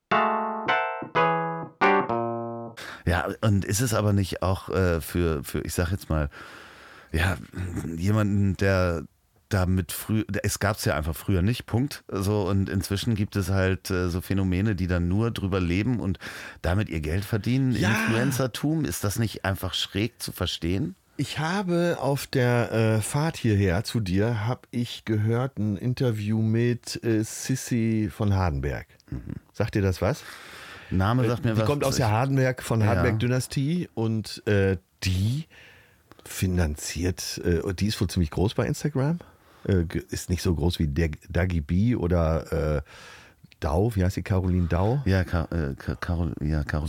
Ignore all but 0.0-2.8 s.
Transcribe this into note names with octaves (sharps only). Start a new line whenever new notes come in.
G#3 A3 F#4 F5 A5
A#4 C5 E5 F#5 A5
E3 G#4 B4 C#5 G#5
G3 D4 F#4 G4 C5 C#5
A#2